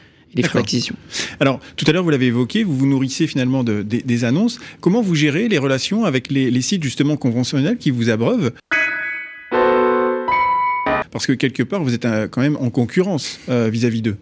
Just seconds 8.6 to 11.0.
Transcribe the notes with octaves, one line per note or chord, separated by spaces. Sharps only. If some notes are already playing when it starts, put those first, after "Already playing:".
F#6 G#6 B6 C#7 D#7
B3 F#4 A4 C5
B5 C#7
C#2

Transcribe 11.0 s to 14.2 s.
Parce que quelque part, vous êtes euh, quand même en concurrence euh, vis-à-vis d'eux.